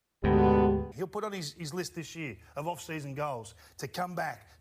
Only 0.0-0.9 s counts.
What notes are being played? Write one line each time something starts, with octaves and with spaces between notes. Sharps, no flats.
D2 G#2 B2 D3 G#3 B3 G4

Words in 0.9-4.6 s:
He'll put on his, his list this year of off season goals to come back,